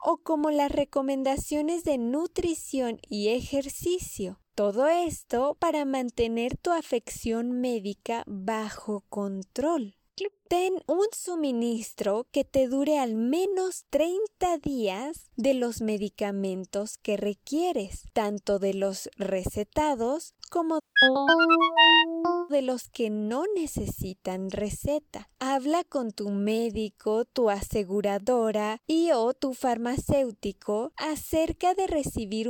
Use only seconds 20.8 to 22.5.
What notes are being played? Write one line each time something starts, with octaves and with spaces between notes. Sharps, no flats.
G#6
C4
C#4
E4 G6
F6
E6
C#6
A#5
F4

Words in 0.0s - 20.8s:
o como las recomendaciones de nutrición y ejercicio. Todo esto para mantener tu afección médica bajo control. Ten un suministro que te dure al menos 30 días de los medicamentos que requieres, tanto de los recetados como